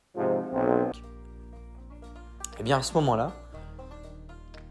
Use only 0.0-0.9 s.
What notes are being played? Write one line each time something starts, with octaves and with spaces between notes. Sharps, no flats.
G#2 C3 F3
B1 C4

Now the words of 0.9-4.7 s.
Et eh bien à ce moment-là,